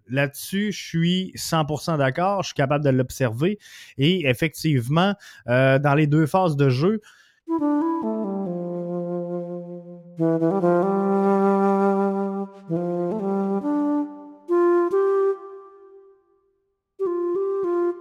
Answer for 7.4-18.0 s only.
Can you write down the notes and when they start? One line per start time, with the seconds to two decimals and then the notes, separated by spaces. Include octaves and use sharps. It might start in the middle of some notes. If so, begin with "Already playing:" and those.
7.48 E4
7.60 D4
7.82 E4
8.03 A3
8.24 G3
8.46 F3
10.18 E3
10.40 E3
10.51 G3
10.61 F3
10.83 G3
12.68 E3
12.77 F3
13.12 A3
13.20 G3
13.62 D4
14.49 F4
14.92 G4
16.99 G4
17.07 F4
17.36 G4
17.64 F4